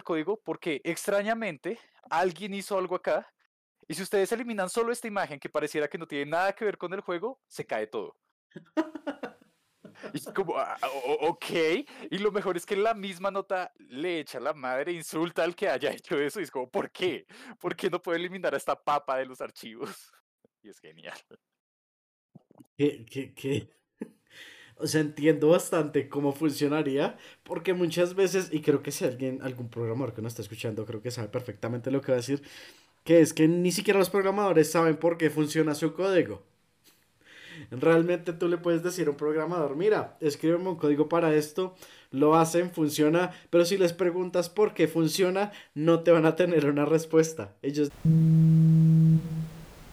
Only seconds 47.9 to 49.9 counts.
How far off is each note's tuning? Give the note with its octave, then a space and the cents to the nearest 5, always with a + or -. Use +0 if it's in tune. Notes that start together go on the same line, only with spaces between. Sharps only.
E3 -45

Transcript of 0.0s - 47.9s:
código porque extrañamente alguien hizo algo acá y si ustedes eliminan solo esta imagen que pareciera que no tiene nada que ver con el juego, se cae todo. Y es como, ah, ok. Y lo mejor es que la misma nota le echa la madre, insulta al que haya hecho eso. Y es como, ¿por qué? ¿Por qué no puede eliminar a esta papa de los archivos? Y es genial. ¿Qué, qué, qué? O sea, entiendo bastante cómo funcionaría, porque muchas veces, y creo que si alguien, algún programador que no está escuchando, creo que sabe perfectamente lo que va a decir, que es que ni siquiera los programadores saben por qué funciona su código. Realmente tú le puedes decir a un programador, mira, escríbeme un código para esto, lo hacen, funciona, pero si les preguntas por qué funciona, no te van a tener una respuesta. Ellos